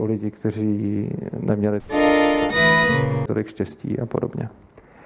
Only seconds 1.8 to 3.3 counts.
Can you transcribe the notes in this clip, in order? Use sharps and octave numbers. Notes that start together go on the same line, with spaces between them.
D4 F4 A4 A#4 D#5 F5
D2 E3 E4 B4 D#6 A#6
A#2 C#3 A#3